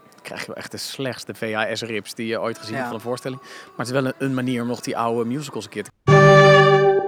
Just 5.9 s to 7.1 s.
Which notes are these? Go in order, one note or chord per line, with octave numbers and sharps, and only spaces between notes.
D3 D#3 G3 G4 D5